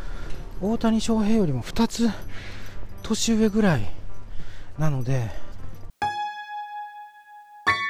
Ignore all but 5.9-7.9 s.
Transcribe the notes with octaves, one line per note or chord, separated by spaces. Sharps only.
G#5
C#6 A6 B6 C#7